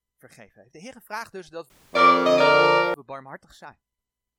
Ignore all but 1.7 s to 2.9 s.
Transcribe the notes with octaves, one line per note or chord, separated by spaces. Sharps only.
F2 A#4 D5
D3 D#5
A#4 D5
F3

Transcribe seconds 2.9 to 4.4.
we barmhartig zijn.